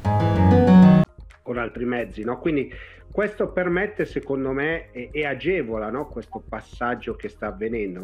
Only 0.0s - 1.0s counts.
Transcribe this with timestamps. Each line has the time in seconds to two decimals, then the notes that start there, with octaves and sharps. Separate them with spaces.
0.05 G#2
0.20 E3
0.36 F#2
0.51 B3
0.67 F#3
0.82 D#3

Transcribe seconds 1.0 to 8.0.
con altri mezzi. No? Quindi questo permette, secondo me, e, e agevola no? questo passaggio che sta avvenendo.